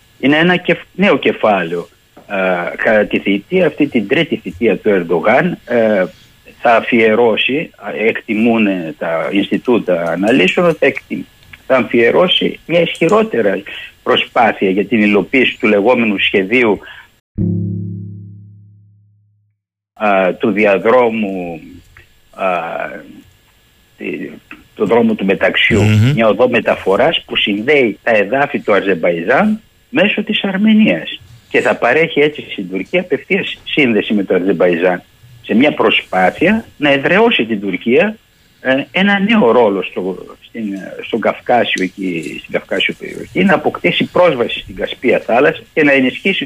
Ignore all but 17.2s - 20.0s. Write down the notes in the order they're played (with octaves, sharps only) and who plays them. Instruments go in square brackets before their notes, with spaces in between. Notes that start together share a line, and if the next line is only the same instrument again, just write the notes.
[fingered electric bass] G#2 F3